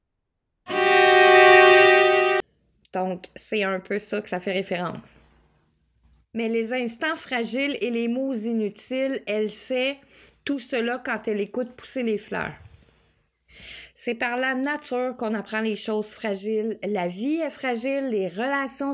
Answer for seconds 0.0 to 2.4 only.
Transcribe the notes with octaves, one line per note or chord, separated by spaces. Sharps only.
F#4 G4 D#5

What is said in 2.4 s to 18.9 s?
Donc, c'est un peu ça que ça fait référence. Mais les instants fragiles et les mots inutiles, elle sait tout cela quand elle écoute pousser les fleurs. C'est par la nature qu'on apprend les choses fragiles. La vie est fragile, les relations